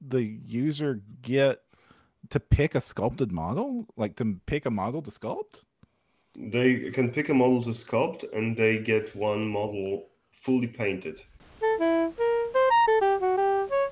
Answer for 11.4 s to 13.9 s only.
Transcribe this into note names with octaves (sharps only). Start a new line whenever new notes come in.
A4
E4
A#4
C5
A#5
A4
G4
F#4
G4
C#5